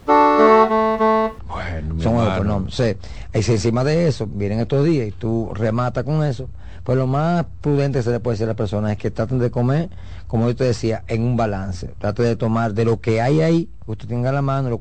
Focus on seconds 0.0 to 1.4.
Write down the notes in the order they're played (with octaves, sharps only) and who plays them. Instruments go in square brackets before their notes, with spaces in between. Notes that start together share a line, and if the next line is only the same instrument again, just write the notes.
[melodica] D4 F#4 A4
A3
A3
A3